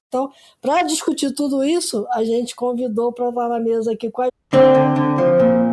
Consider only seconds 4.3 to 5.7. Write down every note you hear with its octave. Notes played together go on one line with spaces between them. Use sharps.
D3 C4
D3
D3
F3
A#2